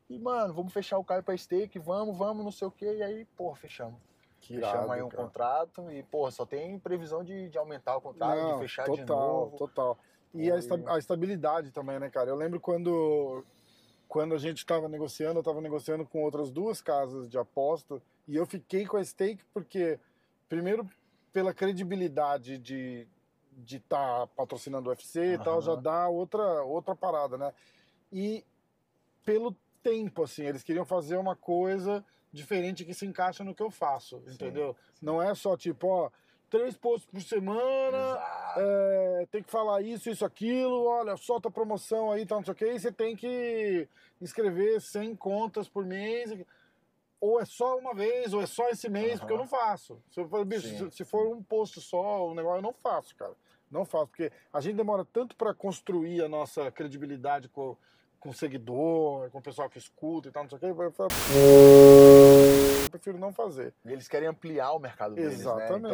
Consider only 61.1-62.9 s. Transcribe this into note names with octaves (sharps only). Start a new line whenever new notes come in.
C#3